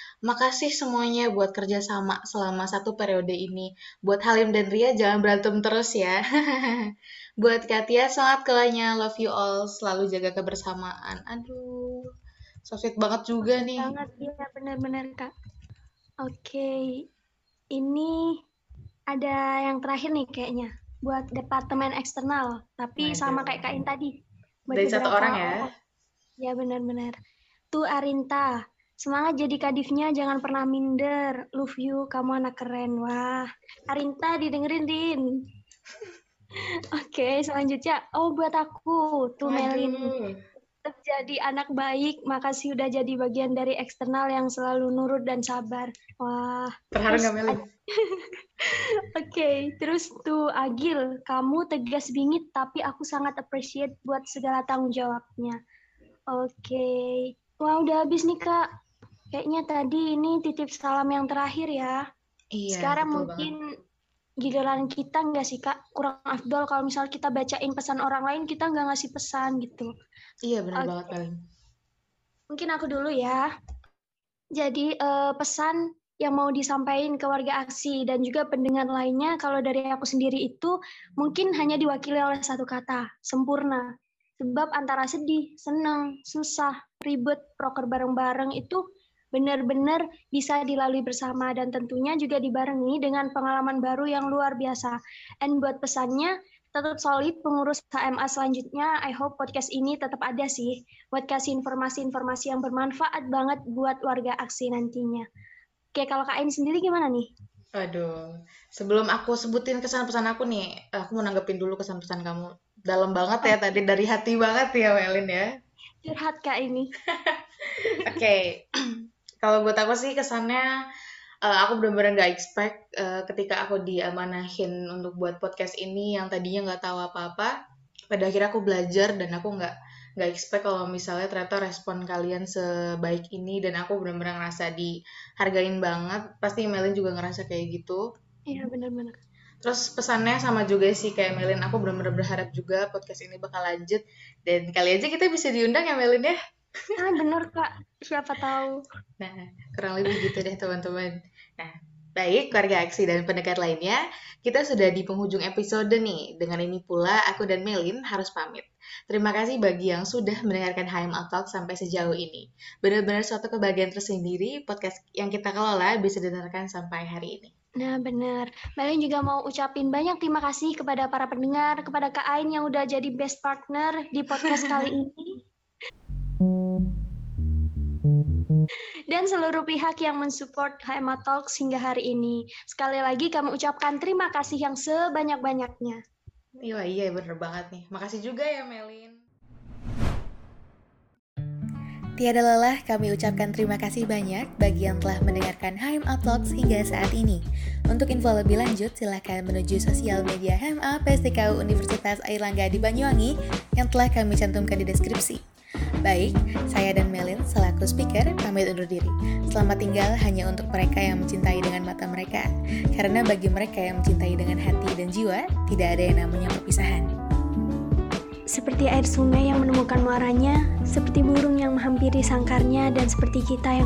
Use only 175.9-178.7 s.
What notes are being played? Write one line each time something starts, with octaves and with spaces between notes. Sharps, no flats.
F#1
F#3
G#1
D#1
D#2
D2
D3
E2
D#3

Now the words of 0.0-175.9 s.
Makasih semuanya buat kerjasama selama satu periode ini. Buat Halim dan Ria jangan berantem terus ya. buat Kak Tias, semangat kelanya. Love you all. Selalu jaga kebersamaan. Aduh, so sweet banget juga nih. Banget ya benar-benar Kak. Oke. Ini ada yang terakhir nih kayaknya buat departemen eksternal, tapi Waduh. sama kayak Kak In tadi. Buat Dari satu orang ya. Ya benar-benar. Tuh Arinta, semangat jadi kadifnya, jangan pernah minder. Love you, kamu anak keren. Wah, Arinta didengerin, Din. Oke, selanjutnya. Oh, buat aku. Tuh Melin. Tetap jadi anak baik, makasih udah jadi bagian dari eksternal yang selalu nurut dan sabar. Wah, Terharu nggak Melin? oke. Terus tuh Agil, kamu tegas bingit, tapi aku sangat appreciate buat segala tanggung jawabnya. Oke. Wah, udah habis nih, Kak. Kayaknya tadi ini titip salam yang terakhir ya. Iya, Sekarang mungkin giliran kita nggak sih, Kak? Kurang afdol kalau misal kita bacain pesan orang lain, kita nggak ngasih pesan gitu. Iya, benar Oke. banget Melin. Mungkin aku dulu ya. Jadi eh, pesan yang mau disampaikan ke warga aksi dan juga pendengar lainnya kalau dari aku sendiri itu mungkin hanya diwakili oleh satu kata, sempurna. Sebab antara sedih, senang, susah, ribet, proker bareng-bareng itu benar-benar bisa dilalui bersama dan tentunya juga dibarengi dengan pengalaman baru yang luar biasa. And buat pesannya, tetap solid pengurus HMA selanjutnya. I hope podcast ini tetap ada sih buat kasih informasi-informasi yang bermanfaat banget buat warga aksi nantinya. Oke, kalau Kak Ain sendiri gimana nih? Aduh, sebelum aku sebutin kesan-pesan aku nih, aku mau nanggepin dulu kesan-pesan kamu. Dalam banget ya tadi, dari hati banget ya Melin ya. Curhat Kak ini. Oke, kalau buat aku sih kesannya eh, aku benar-benar nggak expect eh, ketika aku diamanahin untuk buat podcast ini yang tadinya nggak tahu apa-apa. Pada akhirnya aku belajar dan aku nggak nggak expect kalau misalnya ternyata respon kalian sebaik ini dan aku benar-benar ngerasa dihargain banget. Pasti Melin juga ngerasa kayak gitu. Iya benar-benar. Terus pesannya sama juga sih kayak Melin, aku benar-benar berharap juga podcast ini bakal lanjut dan kali aja kita bisa diundang ya Melin ya. Ah benar Kak, siapa tahu. Nah, kurang lebih gitu deh teman-teman. Nah, Baik, keluarga aksi dan pendekat lainnya, kita sudah di penghujung episode nih. Dengan ini pula, aku dan Melin harus pamit. Terima kasih bagi yang sudah mendengarkan HMA Talk sampai sejauh ini. Benar-benar suatu kebahagiaan tersendiri, podcast yang kita kelola bisa didengarkan sampai hari ini. Nah benar, Melin juga mau ucapin banyak terima kasih kepada para pendengar, kepada Kak Ain yang udah jadi best partner di podcast kali ini